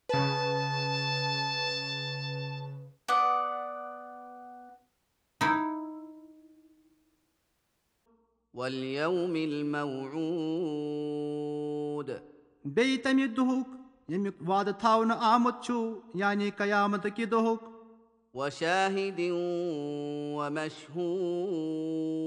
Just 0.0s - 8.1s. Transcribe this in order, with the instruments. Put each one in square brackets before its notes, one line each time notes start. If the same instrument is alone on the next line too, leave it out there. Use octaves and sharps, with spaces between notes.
[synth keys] C#3 B4 [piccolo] A5
[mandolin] B3 D5 F#5
[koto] D#4 E4